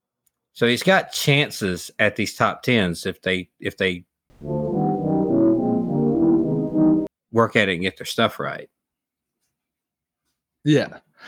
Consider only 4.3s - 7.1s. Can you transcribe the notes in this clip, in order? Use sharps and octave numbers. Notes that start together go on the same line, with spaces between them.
D2 D3 F3 A3
G2 D#3 G3 B3
F#2 D#3 G3
B2 G#3 C#4 E4
A#2 F3 G#3 C4
G2 D3 G3 A#3
D#2 D#3 G3 B3 E4
C3 D#3 G#3 B3 D#4
G2 E3 G3 B3 D#4